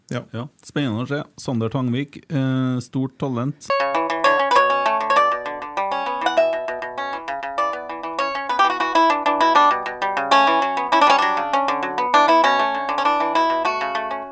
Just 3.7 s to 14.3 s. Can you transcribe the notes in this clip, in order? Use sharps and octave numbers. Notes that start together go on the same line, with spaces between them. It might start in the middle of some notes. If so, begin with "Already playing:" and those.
Already playing: C#5
C#3
E3
E3
D3 C#5
C#4
B4
B2 C#5
C#4
A3
D3
C#5
B2 D5
B2
D3
D3
G3
C#4
B3
E3 F#5
B2 E5
B2
B2
B2
C#4
E3
C#3
C#3
E3 D5
B3
E3
E3
C#4 C#5
C#4
B3 B4
G4
E3
F#4
E3 F#4
E3 E4
E3 D4
E3 D4
B2 E4
G3 D4
B2
B2
G3
C#3
A3 C#4
E3
F#3
B3
C#4 E4
D4
G3 C#4
F#3 D4
C#3
C#4
D3
F#3
B3
E3 D4
B3 E4
B2 C#4
A3
D3
D3
C#4
E3 D4
E3
B2 E4
B2
A3 F#4
C#3
A3
C#4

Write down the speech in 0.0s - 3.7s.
ja. Ja, Spennende å se. Sander Tangvik, eh, stort talent.